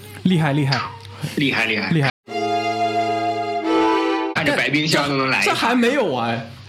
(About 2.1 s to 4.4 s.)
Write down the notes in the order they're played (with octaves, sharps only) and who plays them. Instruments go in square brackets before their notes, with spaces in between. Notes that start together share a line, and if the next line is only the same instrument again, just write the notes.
[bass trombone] A2 [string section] G#4 F5
[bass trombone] E4 [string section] G4 A4 B4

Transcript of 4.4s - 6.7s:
看着白冰箱都能来。这还没有完，